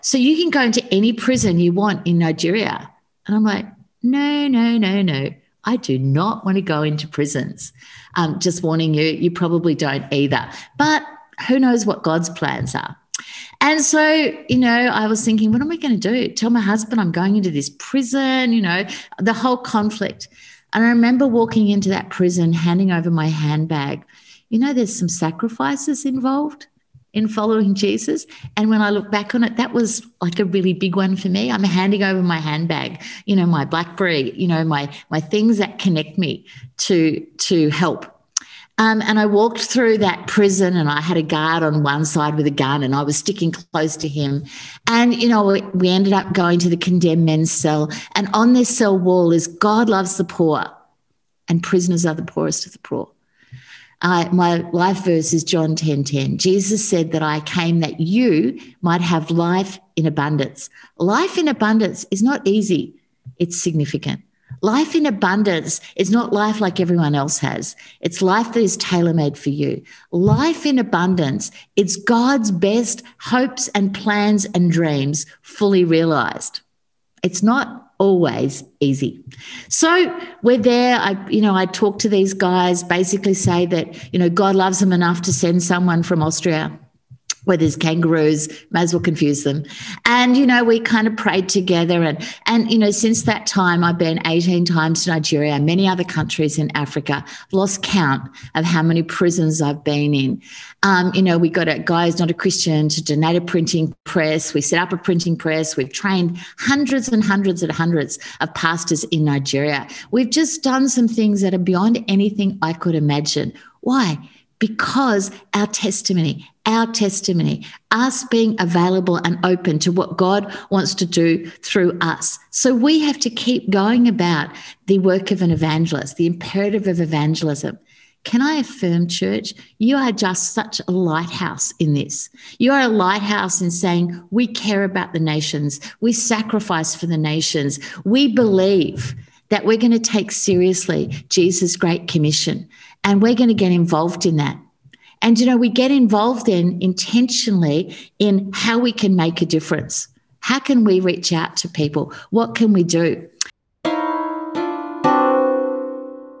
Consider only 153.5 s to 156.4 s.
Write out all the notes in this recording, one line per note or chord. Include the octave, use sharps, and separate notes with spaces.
D#4 E4 C#5 F5
D4 E4 F4
C4 D4 F#4 B4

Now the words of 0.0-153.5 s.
So you can go into any prison you want in Nigeria. And I'm like, no, no, no, no. I do not want to go into prisons. Um, just warning you, you probably don't either. But who knows what God's plans are. And so, you know, I was thinking, what am I going to do? Tell my husband I'm going into this prison, you know, the whole conflict. And I remember walking into that prison, handing over my handbag. You know, there's some sacrifices involved in following Jesus. And when I look back on it, that was like a really big one for me. I'm handing over my handbag, you know, my BlackBerry, you know, my my things that connect me to to help. Um, and I walked through that prison, and I had a guard on one side with a gun, and I was sticking close to him. And you know, we, we ended up going to the condemned men's cell, and on this cell wall is "God loves the poor, and prisoners are the poorest of the poor." My life verse is John 10 10. Jesus said that I came that you might have life in abundance. Life in abundance is not easy, it's significant. Life in abundance is not life like everyone else has. It's life that is tailor made for you. Life in abundance, it's God's best hopes and plans and dreams fully realized. It's not always easy. So we're there. I, you know, I talk to these guys, basically say that, you know, God loves them enough to send someone from Austria where there's kangaroos, may as well confuse them. And, you know, we kind of prayed together. And, and, you know, since that time, I've been 18 times to Nigeria many other countries in Africa. Lost count of how many prisons I've been in. Um, you know, we got a guy who's not a Christian to donate a printing press. We set up a printing press. We've trained hundreds and hundreds and hundreds of pastors in Nigeria. We've just done some things that are beyond anything I could imagine. Why? Because our testimony, our testimony, us being available and open to what God wants to do through us. So we have to keep going about the work of an evangelist, the imperative of evangelism. Can I affirm, church, you are just such a lighthouse in this. You are a lighthouse in saying, we care about the nations, we sacrifice for the nations, we believe that we're going to take seriously Jesus' great commission and we're going to get involved in that. And, you know, we get involved in intentionally in how we can make a difference. How can we reach out to people? What can we do?